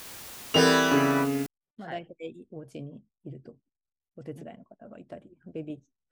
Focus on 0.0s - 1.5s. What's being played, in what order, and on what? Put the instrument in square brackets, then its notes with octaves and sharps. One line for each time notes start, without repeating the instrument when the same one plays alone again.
[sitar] E3 G3 B3 [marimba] C4 A4 A#4 [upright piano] F7
[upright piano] C#3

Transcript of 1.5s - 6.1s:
まあ、大体お家にいると、お手伝いの方がいたり、ベビー